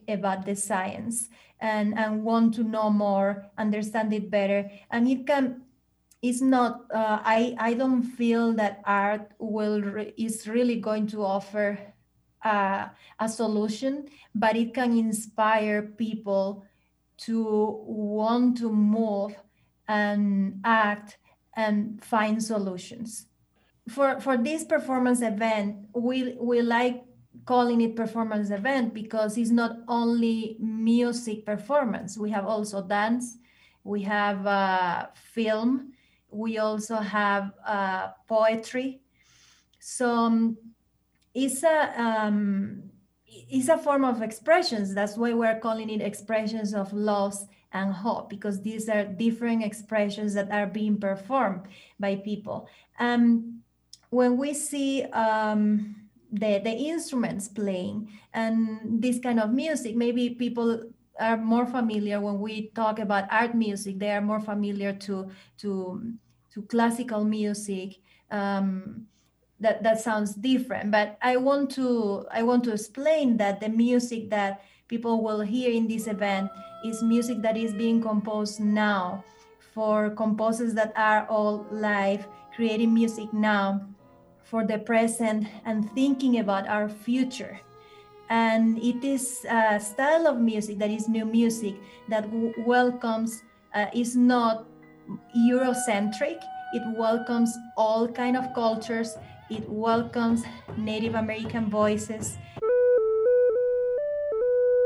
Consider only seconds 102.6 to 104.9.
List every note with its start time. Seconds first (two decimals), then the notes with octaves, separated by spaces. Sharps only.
102.62 A4
102.69 B4
102.98 A4
103.26 B4
103.50 A4
103.55 B4
103.98 D5
104.32 A4
104.41 B4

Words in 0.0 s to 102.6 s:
about the science and, and want to know more, understand it better. And it can, it's not, uh, I, I don't feel that art will re- is really going to offer uh, a solution, but it can inspire people to want to move and act and find solutions. For, for this performance event, we, we like calling it performance event because it's not only music performance. We have also dance, we have uh, film, we also have uh, poetry. So um, it's a um, it's a form of expressions. That's why we're calling it expressions of loss and hope because these are different expressions that are being performed by people. Um, when we see um, the, the instruments playing and this kind of music. Maybe people are more familiar when we talk about art music. They are more familiar to to to classical music. Um, that that sounds different, but I want to I want to explain that the music that people will hear in this event is music that is being composed now for composers that are all live, creating music now for the present and thinking about our future. And it is a style of music that is new music that w- welcomes, uh, is not Eurocentric. It welcomes all kind of cultures. It welcomes Native American voices.